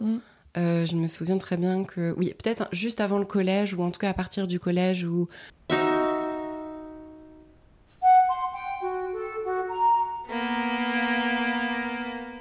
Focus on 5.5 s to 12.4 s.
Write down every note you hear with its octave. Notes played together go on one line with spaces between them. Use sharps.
D#4 F#4 E5
F#5
C6
G5
F#4
A4
F#4
A#5
A#3 B3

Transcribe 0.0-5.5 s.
Mm. Euh, je me souviens très bien que, oui, peut-être juste avant le collège, ou en tout cas à partir du collège où